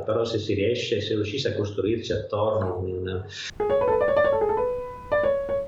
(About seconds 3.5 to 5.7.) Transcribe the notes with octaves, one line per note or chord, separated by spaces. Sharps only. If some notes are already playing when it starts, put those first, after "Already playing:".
G#4
C#5
B4
A4
B4
D5
C#5
D5
C#5
A4
G#4
A4
B4
D5
C#5
C#5